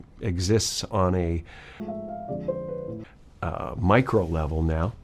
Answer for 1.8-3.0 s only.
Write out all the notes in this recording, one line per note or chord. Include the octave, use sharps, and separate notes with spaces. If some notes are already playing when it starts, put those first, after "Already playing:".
Already playing: G#2 F3 A3
E5
F5
F2 D3 G#3 D5
C5
B4
A2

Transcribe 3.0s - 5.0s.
uh, micro level now.